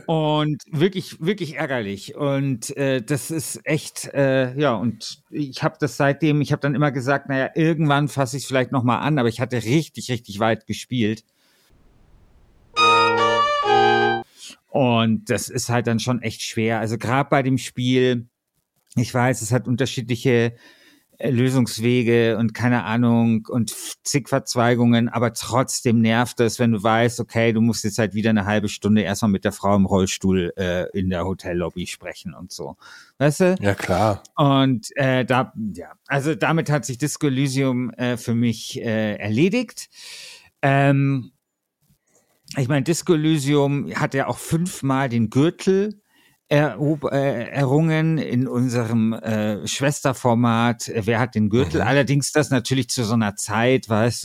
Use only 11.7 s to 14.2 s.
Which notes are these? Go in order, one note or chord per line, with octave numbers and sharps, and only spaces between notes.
A2 A#4 D#6
D5
A#2 G#4 G5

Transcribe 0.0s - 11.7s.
Und wirklich, wirklich ärgerlich. Und äh, das ist echt, äh, ja, und ich habe das seitdem, ich habe dann immer gesagt, naja, irgendwann fasse ich es vielleicht nochmal an, aber ich hatte richtig, richtig weit gespielt.